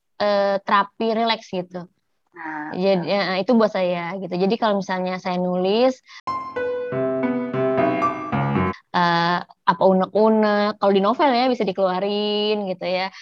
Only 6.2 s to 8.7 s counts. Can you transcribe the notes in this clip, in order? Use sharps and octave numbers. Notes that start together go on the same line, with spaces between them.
C6
B4
C3
B3
C3
B1
D6
C#2
F#2